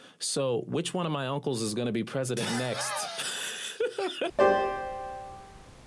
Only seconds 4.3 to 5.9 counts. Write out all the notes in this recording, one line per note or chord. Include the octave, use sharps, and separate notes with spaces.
G4 C5 D5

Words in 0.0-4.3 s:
"So, which one of my uncles is going to be president next?"